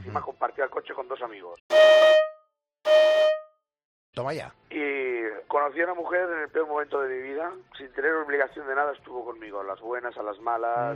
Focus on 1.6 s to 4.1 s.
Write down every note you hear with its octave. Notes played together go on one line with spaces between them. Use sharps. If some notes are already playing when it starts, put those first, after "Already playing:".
D#5
D#5